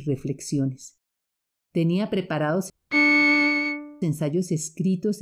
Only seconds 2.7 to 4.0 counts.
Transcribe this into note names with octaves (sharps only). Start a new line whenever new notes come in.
D4 C#7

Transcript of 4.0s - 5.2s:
ensayos escritos